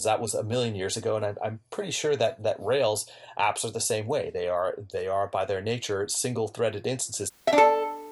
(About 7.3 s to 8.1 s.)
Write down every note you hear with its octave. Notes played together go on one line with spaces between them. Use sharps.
E5
D4
A4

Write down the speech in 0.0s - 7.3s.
That was a million years ago, and I'm, I'm pretty sure that, that Rails apps are the same way. They are they are by their nature single threaded instances.